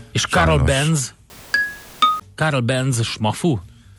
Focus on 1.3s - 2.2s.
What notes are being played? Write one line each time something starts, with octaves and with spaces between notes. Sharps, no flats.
G#6
D#6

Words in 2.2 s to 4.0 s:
Karl Benz smafu?